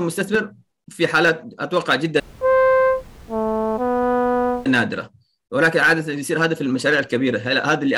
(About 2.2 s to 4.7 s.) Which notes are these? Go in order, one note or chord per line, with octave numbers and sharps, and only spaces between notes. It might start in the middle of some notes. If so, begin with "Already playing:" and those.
C5
A3
B3